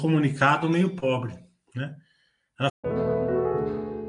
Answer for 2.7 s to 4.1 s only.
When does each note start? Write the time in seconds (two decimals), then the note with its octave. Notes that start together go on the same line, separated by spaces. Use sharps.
2.84 E2 B2 B3
2.90 A3
2.96 B3
3.07 B3
3.18 B3
3.28 F#4
3.36 A4
3.45 G#4
3.53 D2 D3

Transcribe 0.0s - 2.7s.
comunicado meio pobre, né? Ela